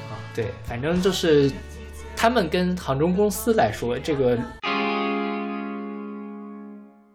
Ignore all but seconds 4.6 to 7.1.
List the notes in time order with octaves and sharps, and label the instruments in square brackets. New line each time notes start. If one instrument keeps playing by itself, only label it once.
[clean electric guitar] G#3 C#4 F4 G4 G#4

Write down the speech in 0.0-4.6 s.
对，反正就是他们跟杭州公司来说，这个